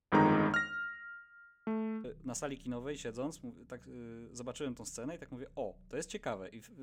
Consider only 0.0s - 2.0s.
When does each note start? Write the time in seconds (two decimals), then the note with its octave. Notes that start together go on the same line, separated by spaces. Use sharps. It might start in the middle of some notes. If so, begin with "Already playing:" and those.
0.12 G1 F2 D#3 G#3 D#4 A#5
0.54 F6 A#6
1.67 A3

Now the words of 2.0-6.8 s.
na sali kinowej siedząc, tak y, zobaczyłem tą scenę i tak mówię, o, to jest ciekawe. I y,